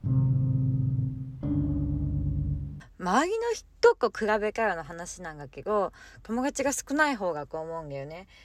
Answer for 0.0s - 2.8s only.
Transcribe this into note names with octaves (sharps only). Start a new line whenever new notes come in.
D1 G#1 C3
G1 C#2 C#4 D4